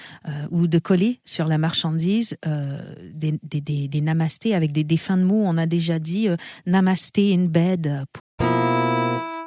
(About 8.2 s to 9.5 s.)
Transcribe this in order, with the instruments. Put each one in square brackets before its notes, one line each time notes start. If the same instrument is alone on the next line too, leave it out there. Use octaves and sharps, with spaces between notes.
[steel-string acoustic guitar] B2 F3 A#3 [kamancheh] E4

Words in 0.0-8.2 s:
euh, ou de coller sur la marchandise euh, des, des, avec des, fins de mots. On a déjà dit namasté in bed,